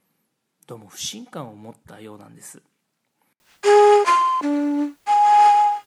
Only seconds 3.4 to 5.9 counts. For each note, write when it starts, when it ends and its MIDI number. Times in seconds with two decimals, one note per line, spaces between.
3.64 4.05 68
4.06 4.40 84
4.42 4.83 62
5.07 5.69 80